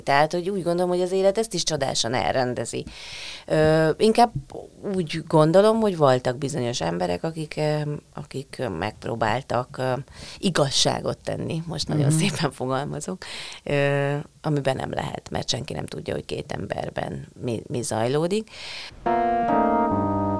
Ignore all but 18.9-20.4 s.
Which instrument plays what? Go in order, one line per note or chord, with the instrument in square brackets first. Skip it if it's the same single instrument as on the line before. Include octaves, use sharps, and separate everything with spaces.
[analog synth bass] A#3 [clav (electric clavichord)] B3 F4 E5 [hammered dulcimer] A#5
[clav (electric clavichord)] A3 C#4 [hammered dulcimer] D#4
[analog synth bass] G2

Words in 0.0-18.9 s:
Tehát, hogy úgy gondolom, hogy az élet ezt is csodásan elrendezi. Ö, inkább úgy gondolom, hogy voltak bizonyos emberek, akik, akik megpróbáltak igazságot tenni, most nagyon mm-hmm. szépen fogalmazok, ö, amiben nem lehet, mert senki nem tudja, hogy két emberben mi, mi zajlódik.